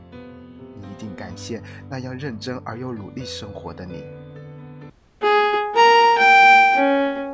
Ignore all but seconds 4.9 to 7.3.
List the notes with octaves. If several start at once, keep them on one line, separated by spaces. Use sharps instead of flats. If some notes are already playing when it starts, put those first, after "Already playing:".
G#4
A#4 A#5
G5
C#4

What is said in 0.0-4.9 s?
你一定感谢那样认真而又努力生活的你。